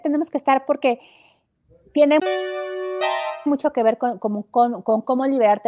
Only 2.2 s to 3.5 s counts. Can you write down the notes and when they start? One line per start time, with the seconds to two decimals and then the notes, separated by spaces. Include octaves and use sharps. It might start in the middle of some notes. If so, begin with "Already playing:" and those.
2.21 F#4 D5
3.01 D#5 E5 G5 A5 A#5 C6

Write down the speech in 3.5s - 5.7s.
mucho que ver con, con, con cómo liberarte